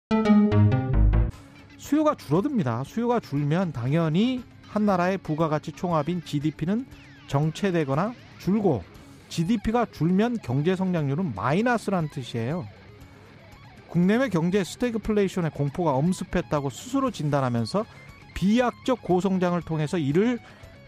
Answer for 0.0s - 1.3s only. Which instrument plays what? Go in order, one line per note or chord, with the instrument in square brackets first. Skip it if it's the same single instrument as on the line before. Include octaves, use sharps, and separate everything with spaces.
[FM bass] A3
G#3
G#2
C3
G#1
A1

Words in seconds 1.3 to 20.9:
수요가 줄어듭니다. 수요가 줄면 당연히 한 나라의 부가가치 총합인 GDP는 정체되거나 줄고 GDP가 줄면 경제 성장률은 마이너스란 뜻이에요. 국내외 경제 스태그플레이션의 공포가 엄습했다고 스스로 진단하면서 비약적 고성장을 통해서 이를